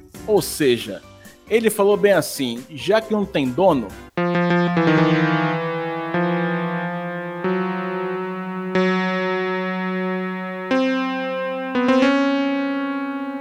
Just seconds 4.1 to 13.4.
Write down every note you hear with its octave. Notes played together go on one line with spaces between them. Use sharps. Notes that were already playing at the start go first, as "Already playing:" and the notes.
F3
F3
F3
F3
E3
D#3
E3
F3
F#3
F#3
C4
B3
C4
C#4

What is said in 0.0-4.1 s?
Ou seja, ele falou bem assim: já que não tem dono,